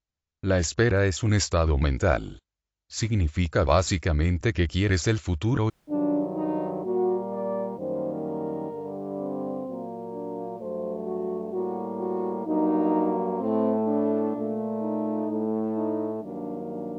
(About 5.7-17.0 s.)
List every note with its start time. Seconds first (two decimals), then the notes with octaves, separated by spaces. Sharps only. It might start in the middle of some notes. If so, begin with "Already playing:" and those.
5.89 G2 D#3 F#3 D4
6.36 D#4
6.83 A#2 G3 A#3 F#4
7.30 D5
7.77 F#2 D#3 G3 A#3 C5
8.24 A#4
8.71 G2 D3 G3
9.18 C4
9.65 A#2 F#3 A#3
10.12 D4
10.58 G2 F#3 A3 C5
11.05 F#4
11.52 A2 G3 A#3 F#4
11.99 F#4
12.46 G2 F#3 A#3 D#4
13.40 A2 A3 C4
13.87 D4
14.34 A#2 A3
14.81 D#4
15.28 A2 A3
15.75 D#4
16.21 G2 D#3 F#3 A#3 D4
16.68 D4